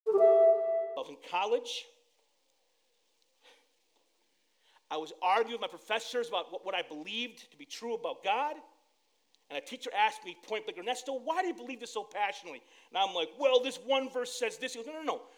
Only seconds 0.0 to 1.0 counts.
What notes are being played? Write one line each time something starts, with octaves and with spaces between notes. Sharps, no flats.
A4
G4
E5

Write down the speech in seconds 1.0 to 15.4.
I was in college. I was arguing with my professors about what, what I believed to be true about God. And a teacher asked me point blank, Ernesto, why do you believe this so passionately? And I'm like, well, this one verse says this. He goes, no, no, no.